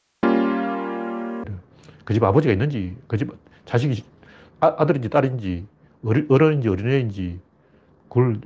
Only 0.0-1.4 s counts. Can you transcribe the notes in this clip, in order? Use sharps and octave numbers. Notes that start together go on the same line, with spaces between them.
G3 A#3 C#4 F4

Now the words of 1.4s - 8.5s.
돼. 그집 아버지가 있는지, 그집 자식이 아, 들인지 딸인지, 어른인지 어린애인지, 그걸